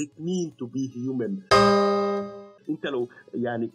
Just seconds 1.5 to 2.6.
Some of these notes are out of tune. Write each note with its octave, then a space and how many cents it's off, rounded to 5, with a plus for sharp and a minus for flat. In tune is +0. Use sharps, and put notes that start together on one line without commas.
G3 +40 C5 +20 D#5 +0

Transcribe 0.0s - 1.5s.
it mean to be human